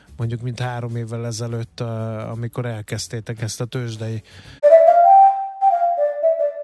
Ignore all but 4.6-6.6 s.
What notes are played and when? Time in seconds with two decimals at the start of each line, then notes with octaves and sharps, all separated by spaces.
4.63 D5
4.71 E5
4.87 F5
5.05 G5
5.62 G5
5.71 F5
5.98 D5
6.22 E5
6.39 D5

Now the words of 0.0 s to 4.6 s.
mondjuk mint három évvel ezelőtt, amikor elkezdtétek ezt a tőzsdei